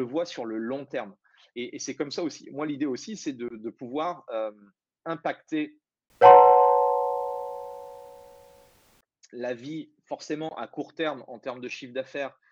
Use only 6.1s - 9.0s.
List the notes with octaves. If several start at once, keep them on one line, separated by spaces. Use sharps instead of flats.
B4 C#5 F#5 A5 A#5 C6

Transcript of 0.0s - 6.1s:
le vois sur le long terme. Et, c'est comme ça aussi. Moi, l'idée aussi, c'est de, pouvoir euh, impacter